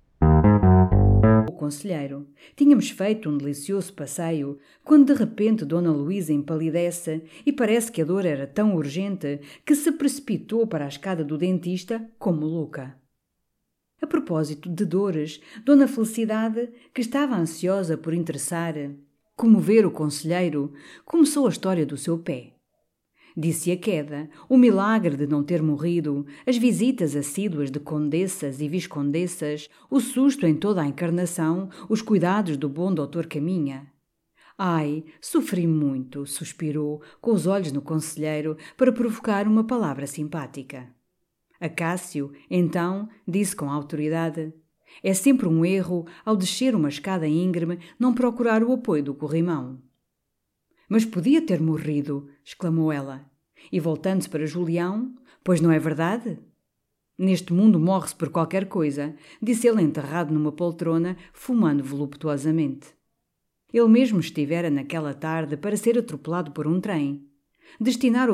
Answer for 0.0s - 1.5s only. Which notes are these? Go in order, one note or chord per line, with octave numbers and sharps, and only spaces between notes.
D#2
G#2
F#2
G1
A2